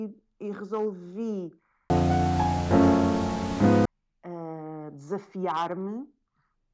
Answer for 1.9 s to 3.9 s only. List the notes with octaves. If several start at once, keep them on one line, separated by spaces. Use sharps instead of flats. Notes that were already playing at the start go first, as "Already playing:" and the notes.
Already playing: F2 D3 F3 F#5
F#5
G#5
F#2 F3 A3 C#4
G#2 F3 B3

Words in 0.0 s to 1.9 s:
e, e resolvi